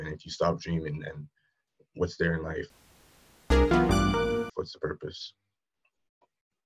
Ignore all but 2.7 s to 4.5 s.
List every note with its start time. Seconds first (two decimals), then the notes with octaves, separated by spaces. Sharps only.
3.50 C2 D4 G#4 A#4
3.71 E3 F#3 B3 F4
3.89 A1 G2 D6 F#6
4.14 A#3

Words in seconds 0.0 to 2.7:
And if you stop dreaming, then what's there in life?